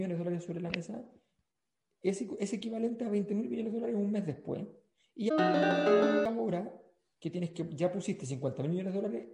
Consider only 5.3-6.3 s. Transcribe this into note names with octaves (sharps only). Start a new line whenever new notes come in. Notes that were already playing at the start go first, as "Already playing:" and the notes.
Already playing: D#4
F3 F#4
D4
G4
D4
A3 G#4
D4